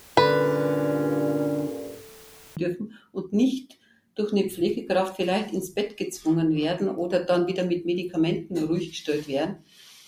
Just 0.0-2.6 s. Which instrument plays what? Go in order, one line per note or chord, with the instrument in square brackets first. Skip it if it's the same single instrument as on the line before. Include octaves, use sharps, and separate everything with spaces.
[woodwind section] G2 A#2 C#4 [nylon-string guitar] D3 [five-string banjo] B4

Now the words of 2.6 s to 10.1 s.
dürfen und nicht durch eine Pflegekraft vielleicht ins Bett gezwungen werden oder dann wieder mit Medikamenten ruhig gestellt werden.